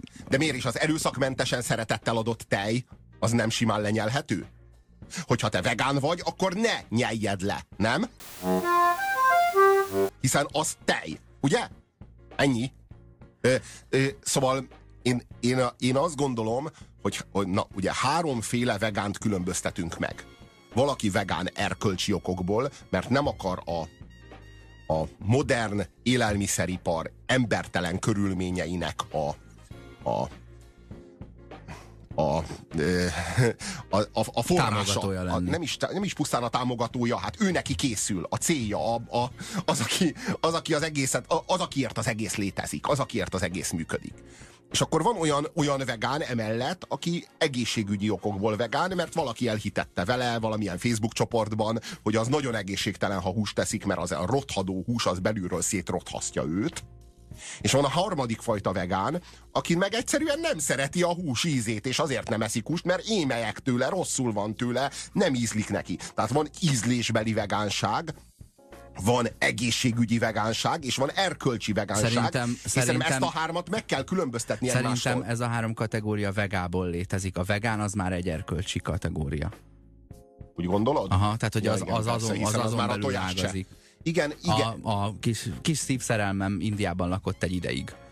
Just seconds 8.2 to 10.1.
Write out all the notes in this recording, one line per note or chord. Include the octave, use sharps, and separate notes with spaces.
F#2
F4
G5
C5
F5
G4
G2